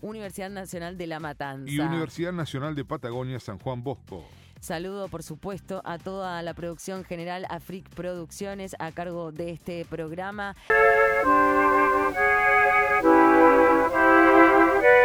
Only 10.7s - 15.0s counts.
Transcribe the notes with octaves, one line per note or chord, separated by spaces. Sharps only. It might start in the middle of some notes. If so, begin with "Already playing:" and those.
Already playing: A4 C#5 F5
D4 G4 C5
G#4 C#5 F#5
C#4 E4 G4 B4
E4 G4 C5 F5
B4 D5 F#5